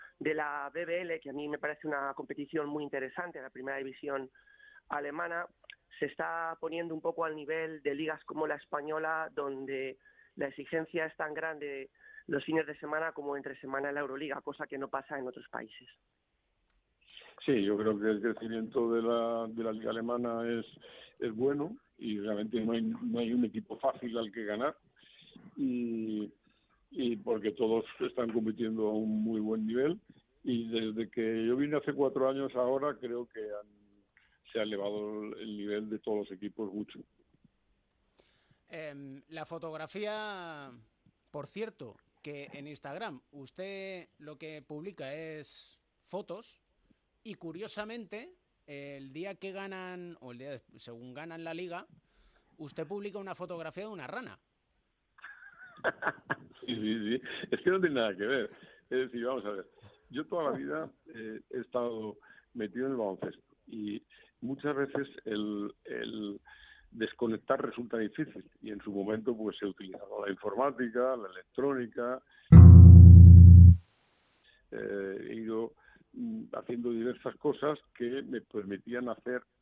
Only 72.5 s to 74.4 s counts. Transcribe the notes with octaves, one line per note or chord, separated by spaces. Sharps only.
F2 A#2 E3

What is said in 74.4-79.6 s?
eh, he ido haciendo diversas cosas que me permitían hacer